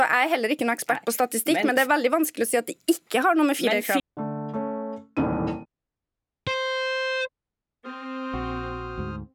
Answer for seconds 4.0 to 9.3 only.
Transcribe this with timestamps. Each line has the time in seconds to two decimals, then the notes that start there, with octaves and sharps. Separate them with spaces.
4.17 D3 A3
4.53 A3 C#4
5.17 D#1 C2 A2 D#3 E3 D#7
6.47 C5
7.85 C4 C5 D#6 F6
8.34 A#1 F#4
8.98 D2 G#2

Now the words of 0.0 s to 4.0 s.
jeg er heller ikke noen ekspert på statistikk, men, men, det er veldig vanskelig å si at det ikke har noe med firekravet